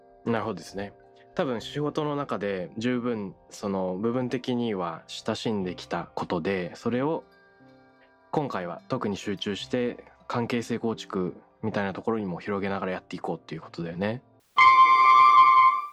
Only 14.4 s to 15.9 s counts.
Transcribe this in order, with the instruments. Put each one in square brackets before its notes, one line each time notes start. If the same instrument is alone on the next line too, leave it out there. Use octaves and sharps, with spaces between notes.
[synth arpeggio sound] C6 C#7 [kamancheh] D6